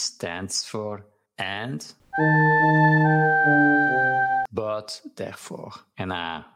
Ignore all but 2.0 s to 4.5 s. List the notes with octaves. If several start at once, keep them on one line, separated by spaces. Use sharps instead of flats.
G5
D#3 A5
D#3
A5
G5
D3
C3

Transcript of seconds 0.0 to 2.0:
stands for and,